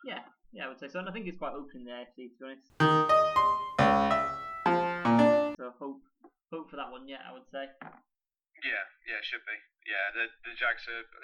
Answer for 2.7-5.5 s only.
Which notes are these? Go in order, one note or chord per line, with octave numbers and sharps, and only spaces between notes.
D#3
D#5
C6
C#2
E5
F3
A#2
D4